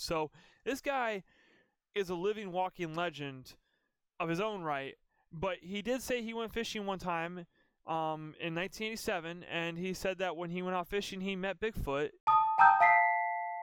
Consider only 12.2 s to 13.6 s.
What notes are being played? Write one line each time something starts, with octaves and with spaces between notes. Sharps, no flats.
A5 D#6
G5 A5 A#5 D#6 E6 G6
F5 A5 B6 C7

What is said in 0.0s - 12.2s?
So this guy is a living, walking legend of his own right. But he did say he went fishing one time um, in 1987, and he said that when he went out fishing, he met Bigfoot,